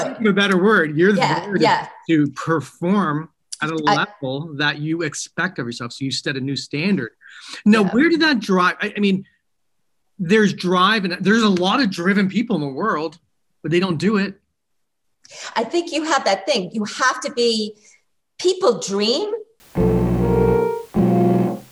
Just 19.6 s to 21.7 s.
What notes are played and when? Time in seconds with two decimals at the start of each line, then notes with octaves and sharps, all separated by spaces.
19.77 B1 F3 A4
20.21 G4 A4 A#4
20.96 B2 F#3 G#3 F4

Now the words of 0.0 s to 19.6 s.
the sake of a better word. You're yeah, there yeah. to, perform at a level I, that you expect of yourself. So you set a new standard. Now, yeah. where did that drive? I, I mean, there's drive and there's a lot of driven people in the world, but they don't do it. I think you have that thing. You have to be, people dream,